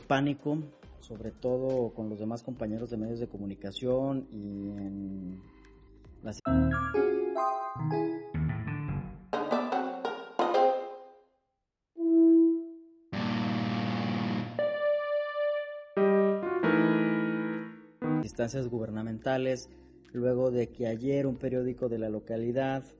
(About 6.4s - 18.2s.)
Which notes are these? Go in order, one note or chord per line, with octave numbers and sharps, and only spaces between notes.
D#2 A#2 D#3 C4 E5 E6
D6 F6 G#6
C#4 F4 F#4 G#4
E5 G5 C6 D#6
B2 D#3
E4 G#4 G#5
D#2
A2
D3
F#1
D3 D#4
B3 D5 E5
F#3 C4 F#4
A#4
F4 B4 D#5
C4 G#4 C5
E4
G2 A#2
D5
G3 G4 D#5
F4 F#4
E3 A3 D#4 A#4 B4
D#3 B3